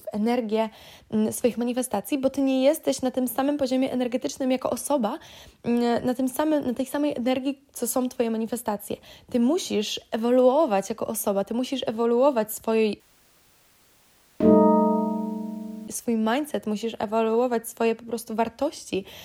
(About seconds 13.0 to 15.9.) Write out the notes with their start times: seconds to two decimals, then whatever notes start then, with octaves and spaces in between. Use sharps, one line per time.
14.40 G3 A3 D#4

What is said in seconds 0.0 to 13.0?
w energię mm, swoich manifestacji, bo ty nie jesteś na tym samym poziomie energetycznym jako osoba, mm, na, tym samym, na tej samej energii, co są Twoje manifestacje. Ty musisz ewoluować jako osoba, ty musisz ewoluować swój,